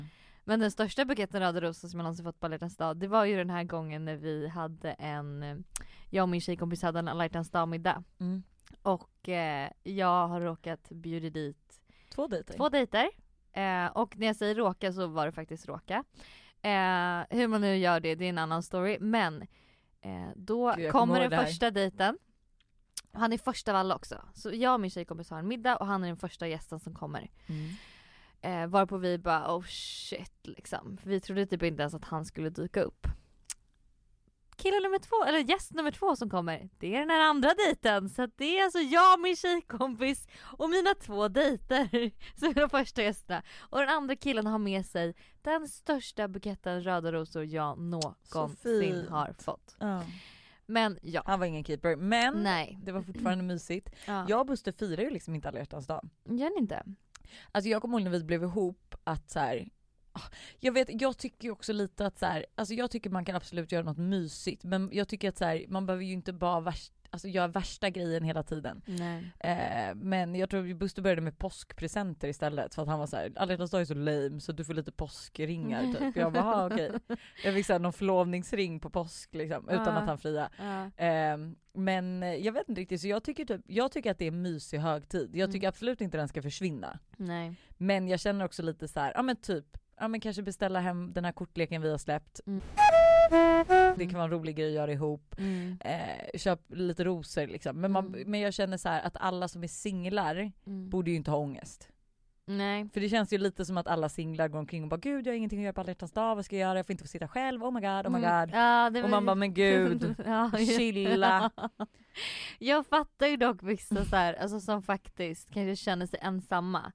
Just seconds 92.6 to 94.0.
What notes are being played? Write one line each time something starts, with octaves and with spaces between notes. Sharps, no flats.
G#5
E5
E4
F#4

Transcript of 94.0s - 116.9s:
Det kan vara en rolig grej att göra ihop. Mm. Eh, köp lite rosor liksom. Men, man, Mm. men jag känner så att alla som är singlar Mm. borde ju inte ha ångest. Nej. För det känns ju lite som att alla singlar går omkring och bara gud jag har ingenting att göra på alla hjärtans dag, vad ska jag göra? Jag får inte få sitta själv, oh my god, oh my Mm. god. Ja, det Och man bara men gud, Ja, chilla. Jag fattar ju dock vissa så här, alltså som faktiskt kanske känner sig ensamma.